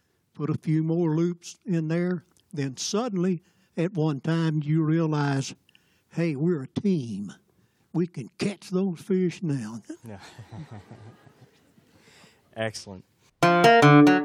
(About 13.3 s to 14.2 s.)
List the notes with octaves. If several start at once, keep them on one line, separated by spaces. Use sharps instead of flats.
F3
A#3
D3
F#3